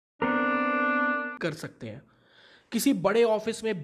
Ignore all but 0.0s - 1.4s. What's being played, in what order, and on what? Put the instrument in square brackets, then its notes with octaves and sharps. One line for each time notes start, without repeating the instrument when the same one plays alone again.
[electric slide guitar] B3 C4 A#4 [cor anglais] D4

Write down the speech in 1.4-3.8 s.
कर सकते हैं। किसी बड़े ऑफ़िस में